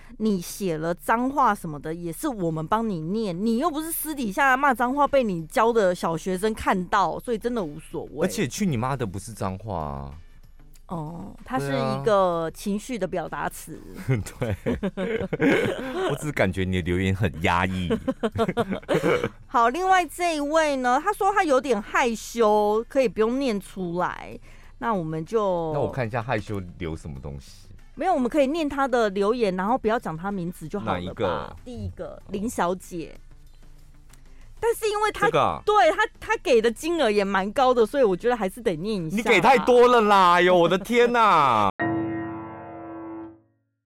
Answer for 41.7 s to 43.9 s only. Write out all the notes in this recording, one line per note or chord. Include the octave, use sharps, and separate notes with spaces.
F#1 A2 F5 A#6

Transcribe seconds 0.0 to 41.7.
你写了脏话什么的，也是我们帮你念，你又不是私底下骂脏话被你教的小学生看到，所以真的无所谓。而且去你妈的不是脏话啊！哦，它是一个情绪的表达词。对，我只是感觉你的留言很压抑。好，另外这一位呢，他说他有点害羞，可以不用念出来。那我们就，那我看一下害羞留什么东西。没有，我们可以念他的留言，然后不要讲他名字就好了吧。哪一个？第一个林小姐。但是因为他、这个啊、对他他给的金额也蛮高的，所以我觉得还是得念一下。你给太多了啦！哎呦，我的天哪、啊！